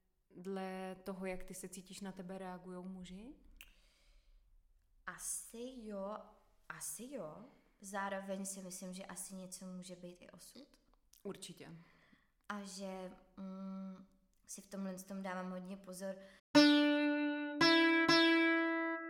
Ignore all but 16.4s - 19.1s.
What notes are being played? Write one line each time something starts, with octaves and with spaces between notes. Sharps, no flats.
D4
E4
E4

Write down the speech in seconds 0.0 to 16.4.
dle toho, jak ty se cítíš, na tebe reagují muži? Asi jo, asi jo. Zároveň si myslím, že asi něco může být i osud. Určitě. A že mm, si v tomhle tom dávám hodně pozor,